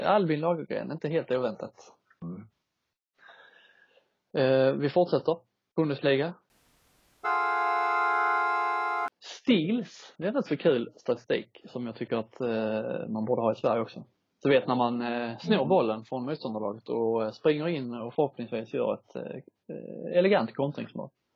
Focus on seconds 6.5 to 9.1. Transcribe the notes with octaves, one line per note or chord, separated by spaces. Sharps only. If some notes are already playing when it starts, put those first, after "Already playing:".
F4 G#4 A4 F5 F#5 E6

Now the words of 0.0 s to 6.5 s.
Albin Lagergren, inte helt oväntat. Mm. Eh, vi fortsätter. Bundesliga.